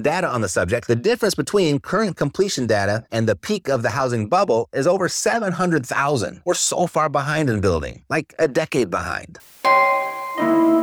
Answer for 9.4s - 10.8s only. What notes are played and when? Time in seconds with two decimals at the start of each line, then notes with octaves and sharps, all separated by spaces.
9.65 C#5 D#5 G5 C6
10.38 A#3 D#4 E4 D#5